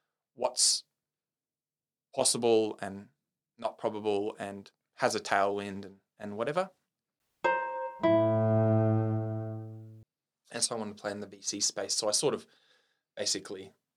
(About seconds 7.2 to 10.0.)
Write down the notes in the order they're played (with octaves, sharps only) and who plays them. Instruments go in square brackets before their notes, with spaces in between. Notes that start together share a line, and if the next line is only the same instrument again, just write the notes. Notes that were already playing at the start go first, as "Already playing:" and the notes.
[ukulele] C5 A#5
[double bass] A2 [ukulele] E4